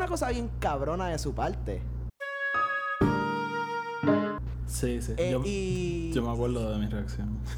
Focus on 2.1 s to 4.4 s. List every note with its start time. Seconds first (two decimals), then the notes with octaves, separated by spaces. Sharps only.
2.20 C#5
2.54 D#6
3.01 A2 D3 G3 A#4
4.03 D3 G#3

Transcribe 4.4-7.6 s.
Sí, sí. Eh, yo, y, yo me acuerdo de mi reacción.